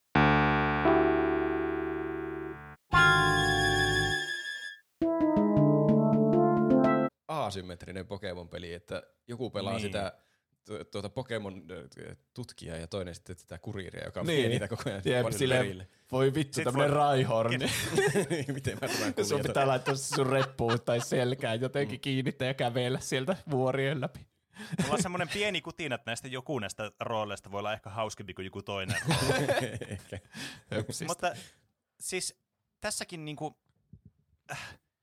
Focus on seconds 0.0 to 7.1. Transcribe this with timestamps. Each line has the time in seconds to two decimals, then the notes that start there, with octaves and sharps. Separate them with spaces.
0.15 D2
0.85 E4 F#4 G4
2.93 G#1 D3 D#3 F4 F#4 G5 G#6 A6
5.02 E4
5.21 D#4
5.37 G#3
5.57 D3
5.89 A3
6.13 A3
6.33 F4
6.57 A3
6.70 C4
6.84 E5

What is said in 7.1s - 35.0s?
asymmetrinen Pokemon-peli, että joku pelaa niin. sitä tu- tuota Pokemon-tutkijaa ja toinen sitten tätä kuriiria, joka Niin. vie niitä koko ajan Jep, perille. silleen, voi vittu, Sit tämmönen voi- raihorni. Miten mä tämän Sun pitää laittaa sun reppuun tai selkään jotenkin kiinnittää ja kävellä sieltä vuorien läpi. Mulla on semmoinen pieni kutina, että näistä joku näistä rooleista voi olla ehkä hauskempi kuin joku toinen. Mutta siis tässäkin niinku, äh,